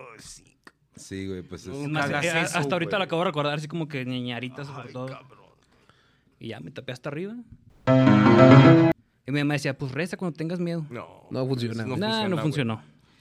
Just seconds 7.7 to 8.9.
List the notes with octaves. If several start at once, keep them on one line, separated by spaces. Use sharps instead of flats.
C3
G#2
A#2
C3
C#3
E3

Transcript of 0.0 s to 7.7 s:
Sí, güey, pues es... Más, eh, eso, hasta ahorita güey. lo acabo de recordar, así como que ñañaritas por todo. Y ya me tapé hasta arriba.